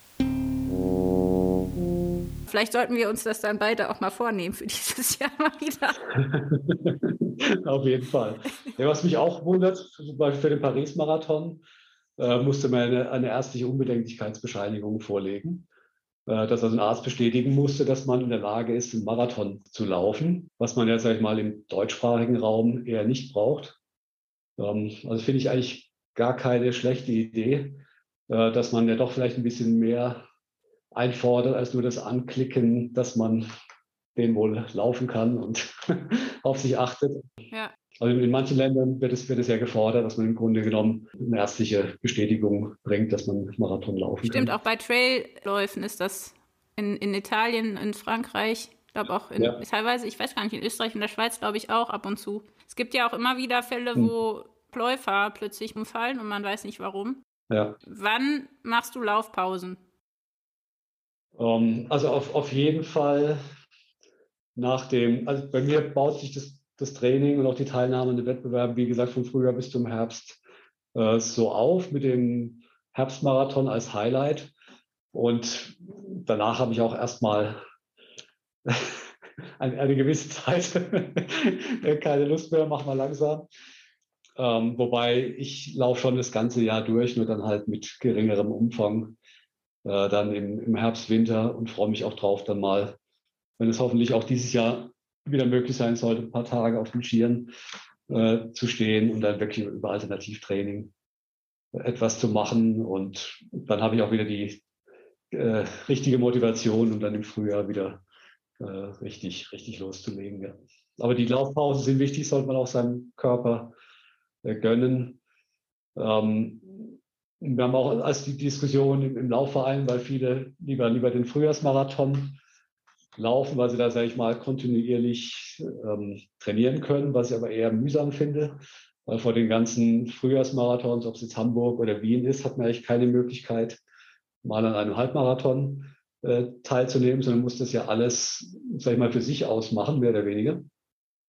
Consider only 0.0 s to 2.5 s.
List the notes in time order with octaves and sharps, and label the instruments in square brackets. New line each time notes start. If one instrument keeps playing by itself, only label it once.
[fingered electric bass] D1 C4
[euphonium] F#2
F3